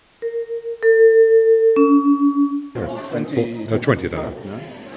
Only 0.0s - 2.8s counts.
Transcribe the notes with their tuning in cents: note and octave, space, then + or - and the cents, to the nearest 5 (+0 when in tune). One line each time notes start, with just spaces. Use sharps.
A#4 -10
A4 +35
C#4 +35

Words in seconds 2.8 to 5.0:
Or 20 no, 20th anniversary.